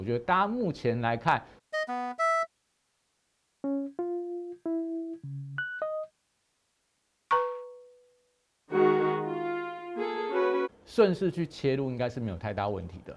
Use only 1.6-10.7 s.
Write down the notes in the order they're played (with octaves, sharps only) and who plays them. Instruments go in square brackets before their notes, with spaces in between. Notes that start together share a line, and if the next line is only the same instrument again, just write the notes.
[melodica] D#5
B3
E5
[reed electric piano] C#4
F4
E4
C#3
F#6
D#5
[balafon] B4 A#5 C#6
[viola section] D#3 G#3 F#4
F4
A#3 G#4 A4
C#4 F#4 B4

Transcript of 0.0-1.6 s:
我觉得大家目前来看。